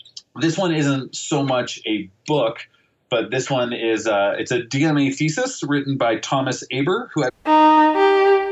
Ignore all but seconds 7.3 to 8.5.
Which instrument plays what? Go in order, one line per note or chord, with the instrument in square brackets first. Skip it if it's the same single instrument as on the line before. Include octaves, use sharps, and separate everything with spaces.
[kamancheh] D#4
G4